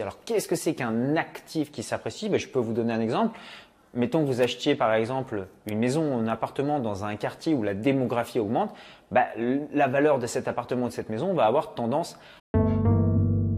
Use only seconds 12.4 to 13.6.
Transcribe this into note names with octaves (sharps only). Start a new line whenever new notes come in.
G1 A3
G2 E3 A#3
G1